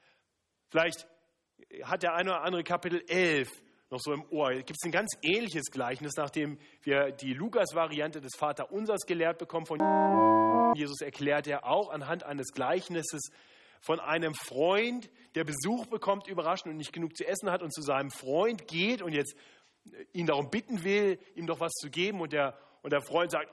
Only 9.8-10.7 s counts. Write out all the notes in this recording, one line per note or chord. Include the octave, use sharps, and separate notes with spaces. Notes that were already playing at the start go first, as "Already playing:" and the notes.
Already playing: G3 D#4
A2 E4
A#3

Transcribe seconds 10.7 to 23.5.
Jesus, erklärt er auch anhand eines Gleichnisses von einem Freund, der Besuch bekommt, überraschend und nicht genug zu essen hat und zu seinem Freund geht und jetzt ihn darum bitten will, ihm doch was zu geben und der, und der Freund sagt,